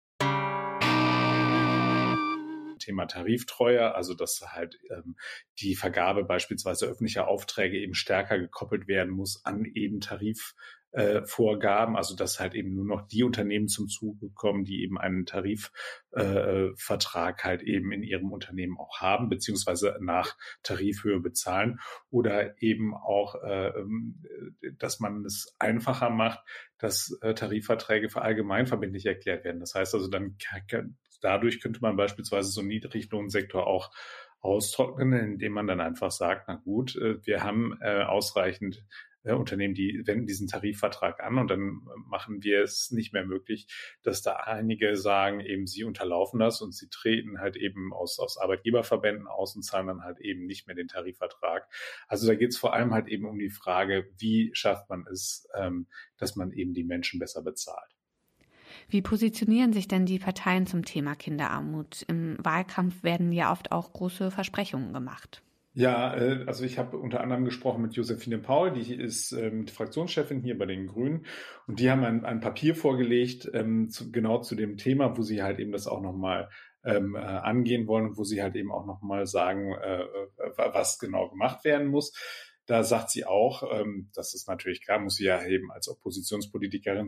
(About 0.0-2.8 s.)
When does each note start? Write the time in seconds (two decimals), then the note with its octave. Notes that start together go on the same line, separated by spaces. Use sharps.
0.20 C#3 G3
0.82 B1 B2 D#4 D6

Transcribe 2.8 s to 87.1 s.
Thema Tariftreue, also dass halt ähm, die Vergabe beispielsweise öffentlicher Aufträge eben stärker gekoppelt werden muss an eben Tarif äh, Vorgaben, also dass halt eben nur noch die Unternehmen zum Zuge kommen, die eben einen Tarifvertrag äh, halt eben in ihrem Unternehmen auch haben, beziehungsweise nach Tarifhöhe bezahlen oder eben auch, äh, ähm, dass man es einfacher macht, dass äh, Tarifverträge für allgemeinverbindlich erklärt werden. Das heißt also, dann dadurch könnte man beispielsweise so einen Niedriglohnsektor auch austrocknen, indem man dann einfach sagt, na gut, äh, wir haben äh, ausreichend äh, Unternehmen, die wenden diesen Tarifvertrag an und dann machen wir es nicht mehr möglich, dass da einige sagen, eben sie unterlaufen das und sie treten halt eben aus, aus Arbeitgeberverbänden aus und zahlen dann halt eben nicht mehr den Tarifvertrag. Also da geht es vor allem halt eben um die Frage, wie schafft man es, ähm, dass man eben die Menschen besser bezahlt. Wie positionieren sich denn die Parteien zum Thema Kinderarmut? Im Wahlkampf werden ja oft auch große Versprechungen gemacht. Ja, äh, also ich habe unter anderem gesprochen mit Josephine Paul, die ist ähm, Fraktionschefin hier bei den Grünen und die haben ein, ein Papier vorgelegt, ähm, zu, genau zu dem Thema, wo sie halt eben das auch nochmal ähm, äh, angehen wollen und wo sie halt eben auch nochmal sagen, äh, äh, was genau gemacht werden muss. Da sagt sie auch, ähm, das ist natürlich klar, muss sie ja eben als Oppositionspolitikerin